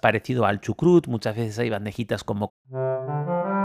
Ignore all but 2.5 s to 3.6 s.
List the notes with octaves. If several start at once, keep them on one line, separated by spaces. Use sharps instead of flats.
C3
D3
F3
G3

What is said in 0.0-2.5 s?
parecido al chucrut. Muchas veces hay bandejitas como